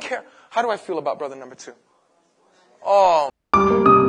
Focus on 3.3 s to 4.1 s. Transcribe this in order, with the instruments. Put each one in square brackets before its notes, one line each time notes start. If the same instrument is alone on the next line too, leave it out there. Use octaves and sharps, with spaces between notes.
[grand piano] G3 D6
A#3
C3 D#6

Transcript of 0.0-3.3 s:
care. How do I feel about brother number two? Oh